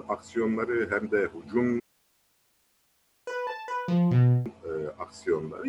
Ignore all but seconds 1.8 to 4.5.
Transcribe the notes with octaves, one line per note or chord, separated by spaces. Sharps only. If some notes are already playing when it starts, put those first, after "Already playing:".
B4
A5
B4
F3
B2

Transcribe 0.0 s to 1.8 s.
aksiyonları hem de hücum